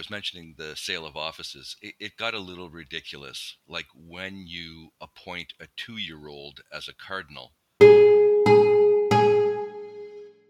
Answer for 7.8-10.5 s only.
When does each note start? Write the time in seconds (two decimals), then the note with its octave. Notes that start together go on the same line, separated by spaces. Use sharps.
7.81 G#4
8.46 G#4
9.11 G#4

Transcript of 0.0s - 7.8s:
was mentioning the sale of offices. It, it got a little ridiculous. Like when you appoint a two year old as a cardinal,